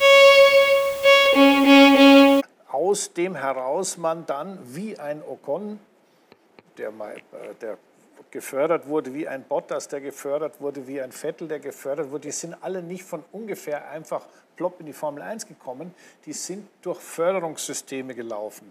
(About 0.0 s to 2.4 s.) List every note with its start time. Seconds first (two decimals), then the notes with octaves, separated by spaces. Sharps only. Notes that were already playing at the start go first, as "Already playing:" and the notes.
Already playing: C#5
1.04 C#5
1.35 C#4
1.66 C#4
1.97 C#4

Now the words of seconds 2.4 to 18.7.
aus dem heraus man dann wie ein Ocon der, äh, der gefördert wurde wie ein Bottas, der gefördert wurde wie ein Vettel, der gefördert wurde, die sind alle nicht von ungefähr einfach plopp in die Formel 1 gekommen, die sind durch Förderungssysteme gelaufen.